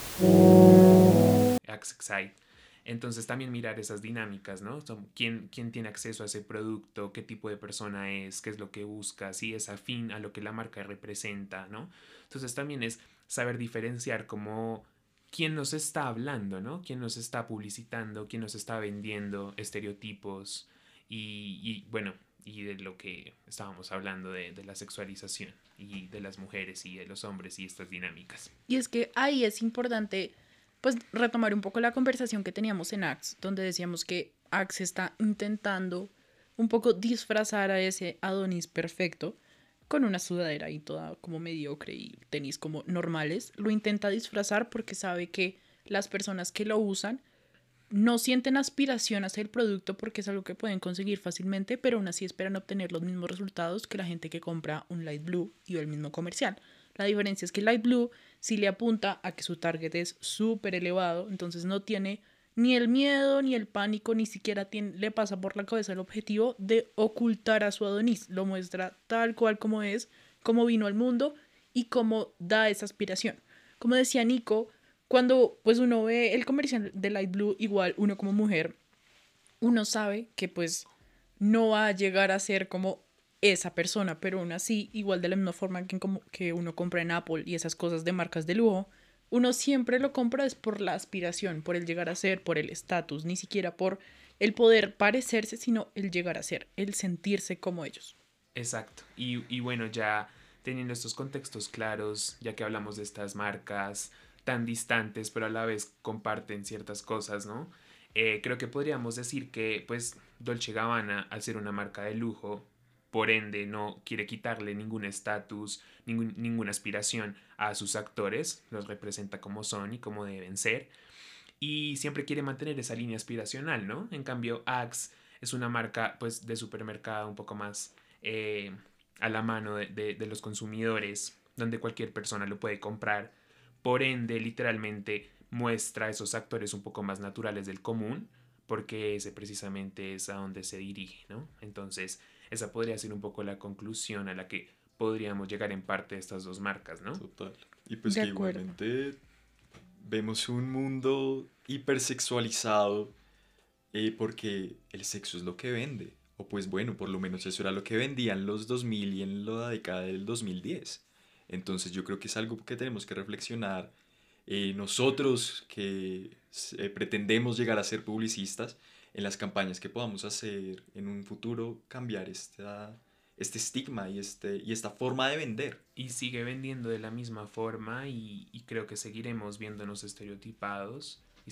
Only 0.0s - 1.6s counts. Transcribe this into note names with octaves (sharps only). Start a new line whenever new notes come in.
G#2 E3 F#3
G#2 E3
B3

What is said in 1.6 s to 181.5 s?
Axe Excite. Entonces también mirar esas dinámicas, ¿no? ¿Quién, ¿Quién tiene acceso a ese producto? ¿Qué tipo de persona es? ¿Qué es lo que busca? Si es afín a lo que la marca representa, ¿no? Entonces también es saber diferenciar como quién nos está hablando, ¿no? Quién nos está publicitando, quién nos está vendiendo estereotipos y, bueno, y de lo que estábamos hablando de, de, la sexualización y de las mujeres y de los hombres y estas dinámicas. Y es que ahí es importante pues retomar un poco la conversación que teníamos en Axe, donde decíamos que Axe está intentando un poco disfrazar a ese Adonis perfecto con una sudadera y toda como mediocre y tenis como normales. Lo intenta disfrazar porque sabe que las personas que lo usan no sienten aspiración hacia el producto porque es algo que pueden conseguir fácilmente, pero aún así esperan obtener los mismos resultados que la gente que compra un Light Blue y el mismo comercial. La diferencia es que Light Blue si le apunta a que su target es súper elevado, entonces no tiene ni el miedo, ni el pánico, ni siquiera le pasa por la cabeza el objetivo de ocultar a su Adonis. Lo muestra tal cual como es, como vino al mundo y cómo da esa aspiración. Como decía Nico, cuando pues uno ve el comercial de Light Blue, igual uno como mujer, uno sabe que pues no va a llegar a ser como esa persona, pero aún así, igual de la misma forma que, como, que uno compra en Apple y esas cosas de marcas de lujo, uno siempre lo compra es por la aspiración, por el llegar a ser, por el estatus, ni siquiera por el poder parecerse, sino el llegar a ser, el sentirse como ellos. Exacto. Y, y bueno, ya teniendo estos contextos claros, ya que hablamos de estas marcas tan distantes, pero a la vez comparten ciertas cosas, ¿no? Eh, creo que podríamos decir que, pues, Dolce Gabbana, al ser una marca de lujo, por ende no quiere quitarle ningún estatus, ninguna aspiración a sus actores, los representa como son y como deben ser, y siempre quiere mantener esa línea aspiracional, ¿no? En cambio, Axe es una marca pues de supermercado un poco más eh, a la mano de, de los consumidores, donde cualquier persona lo puede comprar, por ende literalmente muestra esos actores un poco más naturales del común, porque ese precisamente es a donde se dirige, ¿no? Entonces, esa podría ser un poco la conclusión a la que podríamos llegar en parte de estas dos marcas, ¿no? Total. Y pues que igualmente vemos un mundo hipersexualizado eh, porque el sexo es lo que vende. O pues bueno, por lo menos eso era lo que vendían los 2000 y en la década del 2010. Entonces yo creo que es algo que tenemos que reflexionar eh, nosotros que eh, pretendemos llegar a ser publicistas en las campañas que podamos hacer en un futuro, cambiar esta, este estigma y, este, y esta forma de vender. Y sigue vendiendo de la misma forma y, y creo que seguiremos viéndonos estereotipados y